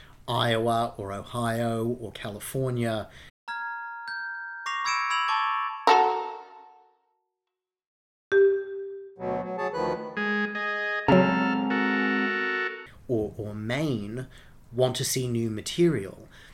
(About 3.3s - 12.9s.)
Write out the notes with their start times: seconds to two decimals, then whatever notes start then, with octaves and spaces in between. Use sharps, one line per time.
3.48 A#5 F6 G#6
4.08 G6
4.66 C#6 D6 A#6 C7 F7
4.85 B5 E6 G#6 C#7 D7 E7
5.10 B5 E6 G#6 D7 F7 F#7
5.28 A5 C#6 D6 G#6 A6
5.87 F#4 A4 A#4
8.32 G4
9.18 D2 B2 F#3
9.43 F#3
9.58 F#3 G#4 C#5 A5
9.73 D2 D#3 F3 B4 F#6
10.17 G#3 G#4
10.55 G#4 D#5
11.08 C#3 F#3 G#3 C4 A4 A#5 F6
11.70 F#4 A4 A#4